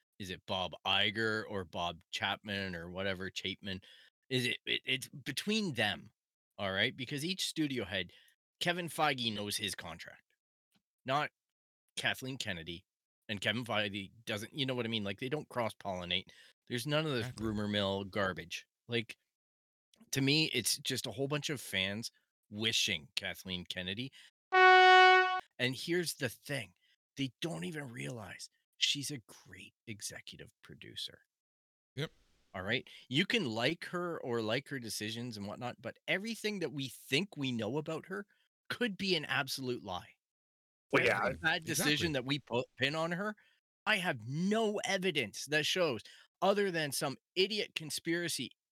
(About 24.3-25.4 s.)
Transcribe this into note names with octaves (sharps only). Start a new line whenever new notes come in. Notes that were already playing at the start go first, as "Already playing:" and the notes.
F#4